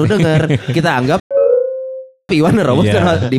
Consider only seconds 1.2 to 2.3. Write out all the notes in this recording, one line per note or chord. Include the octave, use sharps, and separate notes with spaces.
C#5
A#4
B4
C5